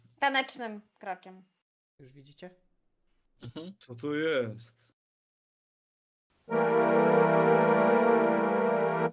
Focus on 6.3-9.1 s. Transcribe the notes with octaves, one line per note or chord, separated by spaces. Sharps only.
E3 G3 A3 A#3 A#4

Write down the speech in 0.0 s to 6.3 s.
Tanecznym krokiem. Już widzicie? Mhm. Co to jest?